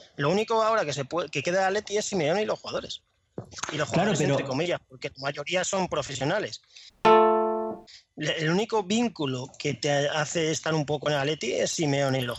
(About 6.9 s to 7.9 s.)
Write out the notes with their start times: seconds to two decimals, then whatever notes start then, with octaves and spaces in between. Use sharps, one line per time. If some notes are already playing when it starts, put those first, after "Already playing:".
7.05 A3 F4 A4